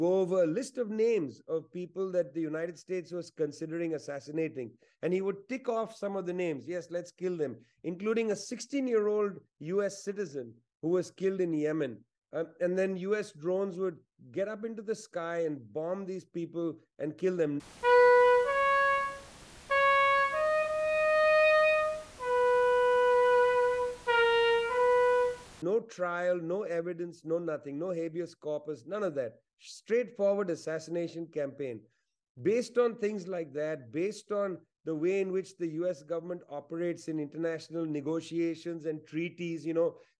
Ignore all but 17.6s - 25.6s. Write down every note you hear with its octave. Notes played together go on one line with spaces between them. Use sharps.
B4
C#5
C#5
D#5
D#5
B4
A#4
B4